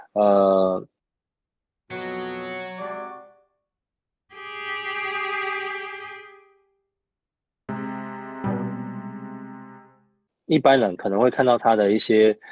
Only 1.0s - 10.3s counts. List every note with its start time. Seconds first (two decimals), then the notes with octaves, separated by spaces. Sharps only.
1.91 F2 B2 F#3 F#4 C#5 F#5
2.79 C3 G#3 F#4 D5
4.34 G4 G#4
7.69 C3 G#3
8.44 B2 G3